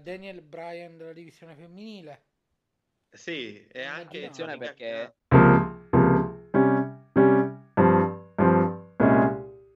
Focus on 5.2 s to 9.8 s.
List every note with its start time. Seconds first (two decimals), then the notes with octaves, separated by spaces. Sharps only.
5.31 C#2 C3 F3 A#3
5.93 C#2 C3 F3 A#3
6.54 C3 G3 C#4
7.16 C3 G3 C#4
7.77 G2 F3 C4
8.39 G2 F3 C4
9.00 C2 A#2 G#3 C#4 G#4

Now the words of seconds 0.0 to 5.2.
Daniel Bryan della divisione femminile. Sì, e anche attenzione perché,